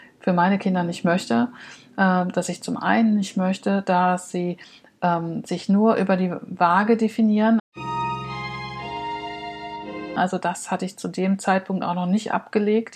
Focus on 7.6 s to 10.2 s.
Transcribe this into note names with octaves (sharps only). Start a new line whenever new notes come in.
C2 C3 F3 G#3 F4 A#5 D#6
G#5 C6
D#2 D#3 G#3 C4 F5 A#5
G#2 F3 A#3 F4 G#4 C5